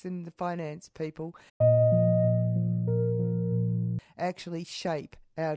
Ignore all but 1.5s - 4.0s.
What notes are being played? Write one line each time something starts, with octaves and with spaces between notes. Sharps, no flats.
A#2 D#5
F3
A#2
F3
A#2 A#4
F3
A#2
F3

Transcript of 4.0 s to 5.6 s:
actually shape our